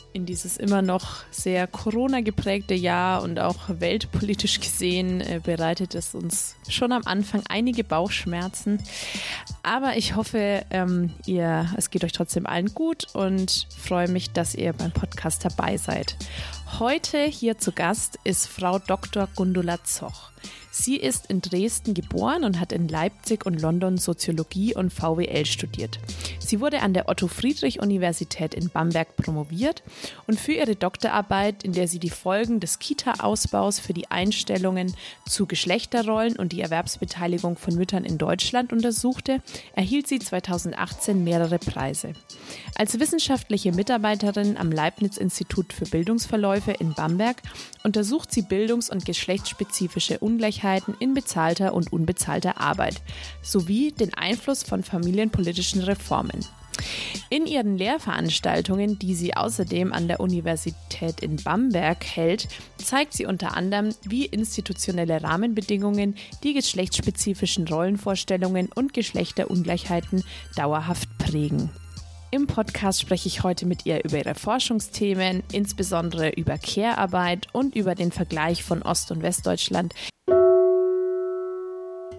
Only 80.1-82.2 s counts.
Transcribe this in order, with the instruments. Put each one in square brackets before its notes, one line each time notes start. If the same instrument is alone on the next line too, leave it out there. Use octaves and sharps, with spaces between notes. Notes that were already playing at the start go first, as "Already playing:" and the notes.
[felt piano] F#4 E5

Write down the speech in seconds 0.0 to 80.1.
in dieses immer noch sehr Corona geprägte Jahr und auch weltpolitisch gesehen äh, bereitet es uns schon am Anfang einige Bauchschmerzen. Aber ich hoffe, ähm, ihr, es geht euch trotzdem allen gut und freue mich, dass ihr beim Podcast dabei seid. Heute hier zu Gast ist Frau Dr. Gundula Zoch. Sie ist in Dresden geboren und hat in Leipzig und London Soziologie und VWL studiert. Sie wurde an der Otto-Friedrich-Universität in Bamberg promoviert und für ihre Doktorarbeit, in der sie die Folgen des Kita-Ausbaus für die Einstellungen zu Geschlechterrollen und die Erwerbsbeteiligung von Müttern in Deutschland untersuchte, erhielt sie 2018 mehrere Preise. Als wissenschaftliche Mitarbeiterin am Leibniz-Institut für Bildungsverläufe in Bamberg untersucht sie bildungs- und geschlechtsspezifische Ungleichheiten in bezahlter und unbezahlter Arbeit sowie den Einfluss von familienpolitischen Reformen. In ihren Lehrveranstaltungen, die sie außerdem an der Universität in Bamberg hält, zeigt sie unter anderem, wie institutionelle Rahmenbedingungen die geschlechtsspezifischen Rollenvorstellungen und Geschlechterungleichheiten dauerhaft prägen. Im Podcast spreche ich heute mit ihr über ihre Forschungsthemen, insbesondere über Care-Arbeit und über den Vergleich von Ost- und Westdeutschland,